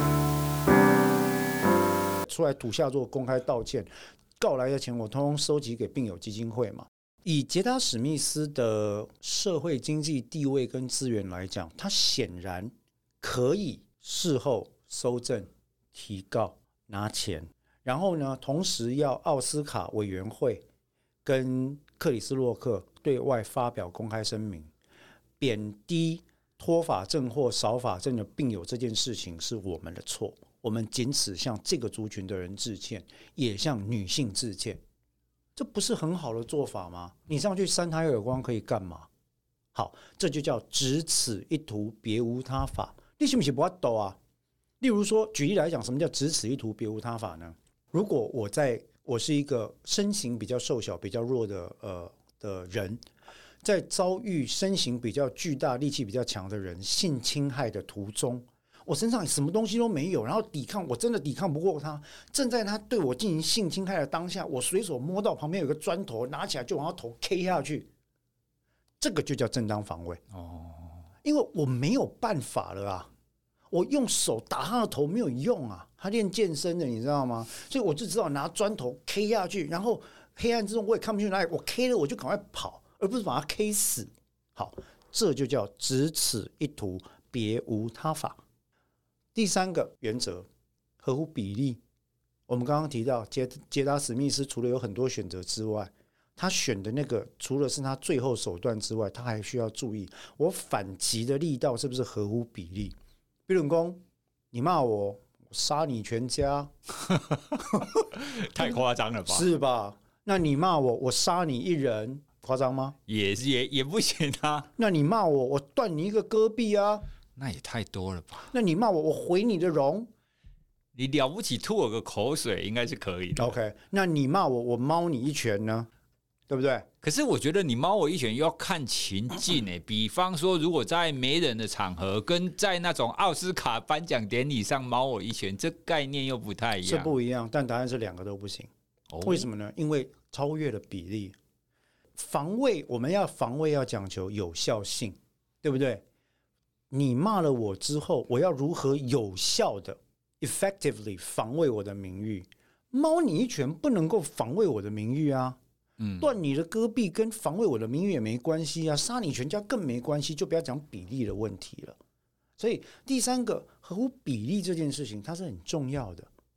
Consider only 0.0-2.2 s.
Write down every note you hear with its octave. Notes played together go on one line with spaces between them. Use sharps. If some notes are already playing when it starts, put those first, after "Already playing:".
Already playing: D2 D3 A3 E4
E2 C3 G3 D4
G2 F3 C4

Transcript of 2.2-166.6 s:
出来土下座公开道歉，告来的钱我通通收集给病友基金会嘛。以杰达史密斯的社会经济地位跟资源来讲，他显然可以事后。收证、提告、拿钱，然后呢，同时要奥斯卡委员会跟克里斯洛克对外发表公开声明，贬低脱发症或少发症的病友这件事情是我们的错，我们仅此向这个族群的人致歉，也向女性致歉，这不是很好的做法吗？你上去扇他一耳光可以干嘛？好，这就叫只此一途，别无他法。你是不是不要抖啊？例如说，举例来讲，什么叫只此一途，别无他法呢？如果我在我是一个身形比较瘦小、比较弱的呃的人，在遭遇身形比较巨大、力气比较强的人性侵害的途中，我身上什么东西都没有，然后抵抗，我真的抵抗不过他。正在他对我进行性侵害的当下，我随手摸到旁边有个砖头，拿起来就往他头 K 下去，这个就叫正当防卫哦，因为我没有办法了啊。我用手打他的头没有用啊，他练健身的，你知道吗？所以我就只好拿砖头 K 下去，然后 黑暗之中我也看不清哪里，我 K 了我就赶快跑，而不是把他 K 死。好，这就叫只此一途，别无他法。第三个原则合乎比例。我们刚刚提到杰杰达史密斯除了有很多选择之外，他选的那个除了是他最后手段之外，他还需要注意我反击的力道是不是合乎比例。比如公，你骂我，我杀你全家，太夸张了吧？是吧？那你骂我，我杀你一人，夸张吗？也也也不行啊。那你骂我，我断你一个戈壁啊？那也太多了吧？那你骂我，我毁你的容？你了不起吐我个口水，应该是可以的。OK，那你骂我，我猫你一拳呢？对不对？可是我觉得你猫我一拳又要看情境诶。比方说，如果在没人的场合，跟在那种奥斯卡颁奖典礼上猫我一拳，这概念又不太一样。是不一样，但答案是两个都不行。为什么呢？因为超越了比例。防卫，我们要防卫要讲求有效性，对不对？你骂了我之后，我要如何有效的 effectively 防卫我的名誉？猫你一拳不能够防卫我的名誉啊。断你的戈壁跟防卫我的名誉也没关系啊，杀你全家更没关系，就不要讲比例的问题了。所以第三个合乎比例这件事情，它是很重要的